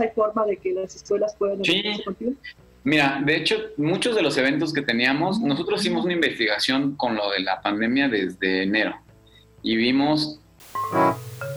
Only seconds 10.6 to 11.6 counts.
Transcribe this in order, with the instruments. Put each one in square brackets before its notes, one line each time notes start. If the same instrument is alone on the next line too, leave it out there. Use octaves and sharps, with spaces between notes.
[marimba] G#2
A2
[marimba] B2 [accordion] D#3 F#3 C#4 E4
[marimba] C#3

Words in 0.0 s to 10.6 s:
¿Hay forma de que las escuelas puedan sí. contigo? Mira, de hecho, muchos de los eventos que teníamos, nosotros hicimos una investigación con lo de la pandemia desde enero y vimos